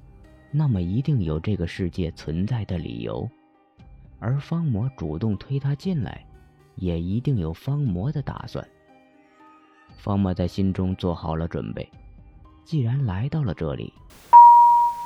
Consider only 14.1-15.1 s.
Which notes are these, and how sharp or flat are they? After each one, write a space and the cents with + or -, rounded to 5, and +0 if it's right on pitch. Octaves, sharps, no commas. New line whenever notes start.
A#5 +35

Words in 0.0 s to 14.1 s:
那么一定有这个世界存在的理由。而方魔主动推他进来，也一定有方魔的打算。方魔在心中做好了准备，既然来到了这里，